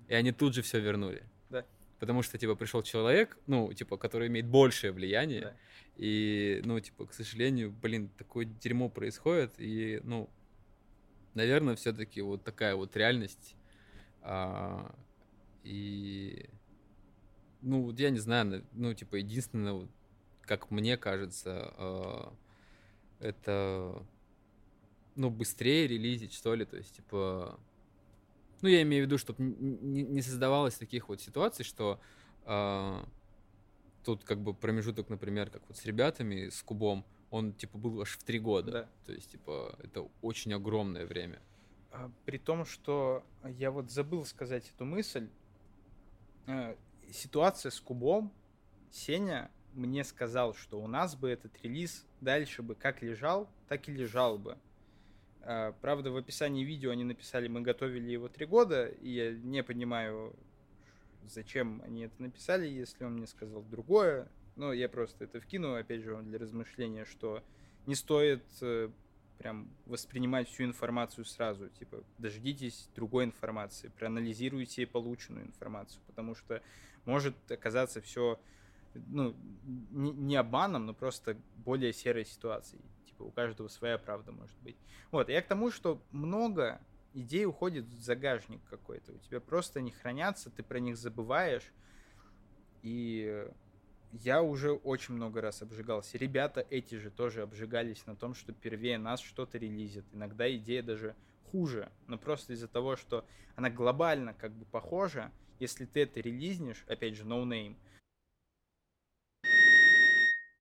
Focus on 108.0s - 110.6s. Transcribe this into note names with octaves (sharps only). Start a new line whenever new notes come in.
A#6